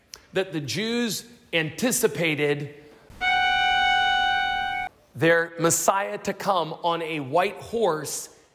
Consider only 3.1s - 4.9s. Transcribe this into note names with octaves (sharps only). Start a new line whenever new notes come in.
F#5 G5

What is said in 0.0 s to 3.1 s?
that the Jews anticipated